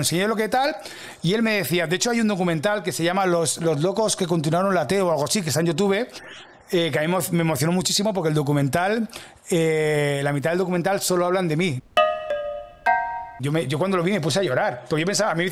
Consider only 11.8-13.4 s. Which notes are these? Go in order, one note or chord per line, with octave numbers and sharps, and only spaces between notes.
D#5 F5 D#6 E7 F#7
D5
F5 F#5 A#5 G6